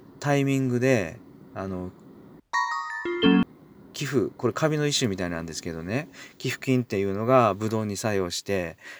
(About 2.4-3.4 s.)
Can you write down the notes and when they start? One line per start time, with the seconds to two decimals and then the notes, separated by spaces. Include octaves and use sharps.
2.53 A#5 B5 C#6 A#6
2.71 D#6
2.90 A6
3.05 F4
3.22 F#3 A#3 C#4 A4 G7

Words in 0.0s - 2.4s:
タイミングであの